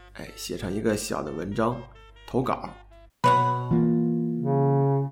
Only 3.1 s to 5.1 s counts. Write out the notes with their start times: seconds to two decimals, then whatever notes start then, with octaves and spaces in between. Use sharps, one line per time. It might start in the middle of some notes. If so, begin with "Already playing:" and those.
3.24 B2 B4 C#5 F#5
3.71 E3 A#3 F4
4.38 C#3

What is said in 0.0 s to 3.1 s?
哎，写成一个小的文章投稿。